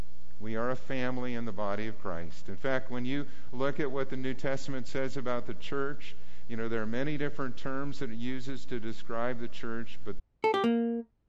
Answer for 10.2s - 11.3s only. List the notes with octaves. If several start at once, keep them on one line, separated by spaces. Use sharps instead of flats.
A4
G4
A#3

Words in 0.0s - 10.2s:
We are a family in the body of Christ. In fact, when you look at what the New Testament says about the church, you know, there are many different terms that it uses to describe the church, but